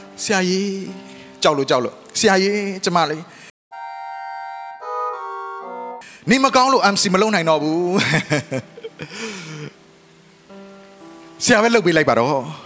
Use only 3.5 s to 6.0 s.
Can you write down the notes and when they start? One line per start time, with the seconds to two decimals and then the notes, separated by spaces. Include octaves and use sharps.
3.72 F5 G5 A#5
4.81 G#4 A4 B4 D#5
5.12 G4 A#4 C#6
5.61 F#3 B3 F5